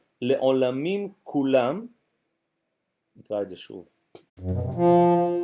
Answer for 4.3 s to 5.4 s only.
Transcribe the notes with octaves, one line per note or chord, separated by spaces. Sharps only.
F#2
B2
C3
F3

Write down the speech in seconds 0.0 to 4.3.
לעולמים כולם, נקרא את זה שוב,